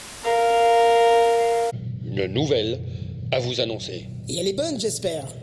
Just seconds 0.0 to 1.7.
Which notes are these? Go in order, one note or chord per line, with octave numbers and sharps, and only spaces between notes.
A#4 F5